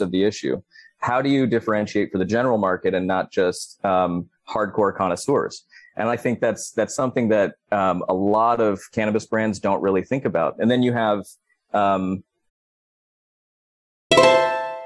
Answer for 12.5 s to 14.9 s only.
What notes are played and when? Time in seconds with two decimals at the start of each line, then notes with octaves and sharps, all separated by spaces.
14.11 E5
14.17 C5
14.23 A5